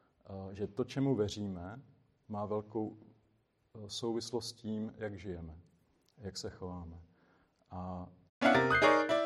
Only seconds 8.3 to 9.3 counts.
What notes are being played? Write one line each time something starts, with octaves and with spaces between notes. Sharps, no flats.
B3 C#4 D4 E4 F5 F#5
C3 A#4 A6
D#6 F#6 G6 C7
D#4 G#4 A#4 C#5 D5
E4 D5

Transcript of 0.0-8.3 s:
uh, že to, čemu věříme, má velkou souvislost s tím, jak žijeme, jak se chováme. A